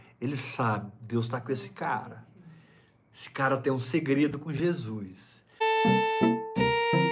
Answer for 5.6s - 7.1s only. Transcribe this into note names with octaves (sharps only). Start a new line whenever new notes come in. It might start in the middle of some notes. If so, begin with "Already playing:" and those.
Already playing: A4
C3 G3 A#3
C3 G3 A#3 E4
D2 C3 G3 A#3 A#4
D3 F3 C4 E4